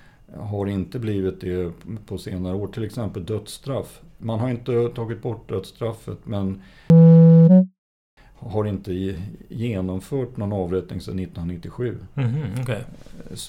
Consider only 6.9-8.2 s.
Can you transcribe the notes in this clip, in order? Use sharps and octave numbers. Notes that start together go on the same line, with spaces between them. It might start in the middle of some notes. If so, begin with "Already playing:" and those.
Already playing: E3
F#3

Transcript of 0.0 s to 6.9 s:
har inte blivit det på senare år. Till exempel dödsstraff. Man har inte tagit bort dödsstraffet men